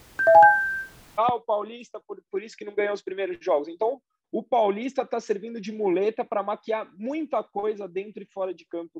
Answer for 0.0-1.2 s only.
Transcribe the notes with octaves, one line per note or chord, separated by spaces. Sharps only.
G6
E5
G#5
G6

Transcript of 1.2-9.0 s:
Ah, o Paulista, por, por isso que não ganhou os primeiros jogos. Então, o Paulista está servindo de muleta para maquiar muita coisa dentro e fora de campo